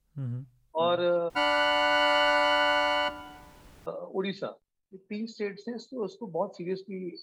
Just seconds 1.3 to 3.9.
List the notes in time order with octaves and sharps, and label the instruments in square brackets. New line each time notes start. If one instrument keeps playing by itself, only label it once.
[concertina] D4 F#5 B5 F6 F#6